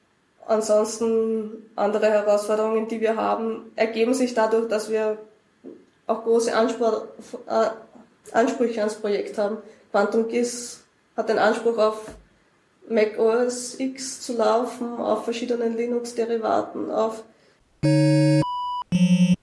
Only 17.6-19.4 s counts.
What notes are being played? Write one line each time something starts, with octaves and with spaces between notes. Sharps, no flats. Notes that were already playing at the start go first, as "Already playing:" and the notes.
D3 D#4 C#5
B5
F3 F#3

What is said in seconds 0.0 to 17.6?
Ansonsten andere Herausforderungen, die wir haben, ergeben sich dadurch, dass wir auch große Anspruch, äh, Ansprüche ans Projekt haben. Quantum GIS hat den Anspruch auf Mac OS X zu laufen, auf verschiedenen Linux-Derivaten, auf